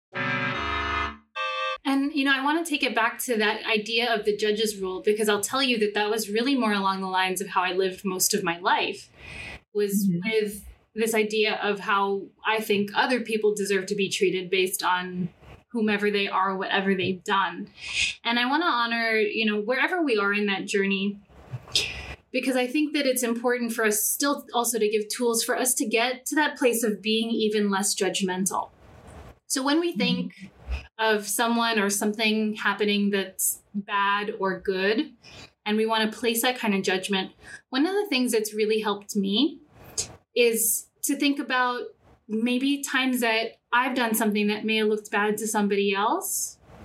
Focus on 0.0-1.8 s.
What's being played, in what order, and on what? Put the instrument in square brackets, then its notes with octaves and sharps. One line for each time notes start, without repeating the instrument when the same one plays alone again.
[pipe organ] B2 D3 F#3 G3 B3 C4
D2 G2 D4 F4 G#4 D#6
C5 D#5 A5 C#6 D6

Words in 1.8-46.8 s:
And, you know, I want to take it back to that idea of the judge's rule because I'll tell you that that was really more along the lines of how I lived most of my life was mm-hmm. with this idea of how I think other people deserve to be treated based on whomever they are, whatever they've done. And I want to honor, you know, wherever we are in that journey, because I think that it's important for us still also to give tools for us to get to that place of being even less judgmental. So when we think, of someone or something happening that's bad or good, and we want to place that kind of judgment, one of the things that's really helped me is to think about maybe times that I've done something that may have looked bad to somebody else,